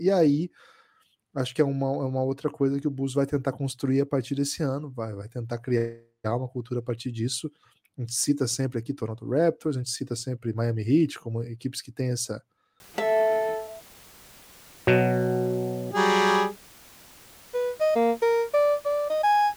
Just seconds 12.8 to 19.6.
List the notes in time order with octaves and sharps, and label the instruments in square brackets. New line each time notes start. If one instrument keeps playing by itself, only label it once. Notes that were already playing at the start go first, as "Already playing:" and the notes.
[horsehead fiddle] A4 [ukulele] E5
[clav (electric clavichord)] B2 F#3
[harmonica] F#3 G3 G#4
[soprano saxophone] B4
D#5
A#3
A#4
D5
D5
D#5
G#5